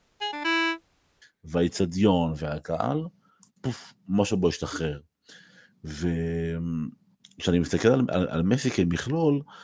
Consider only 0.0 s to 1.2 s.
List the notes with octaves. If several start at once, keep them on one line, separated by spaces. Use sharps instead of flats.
G#4
D4
E4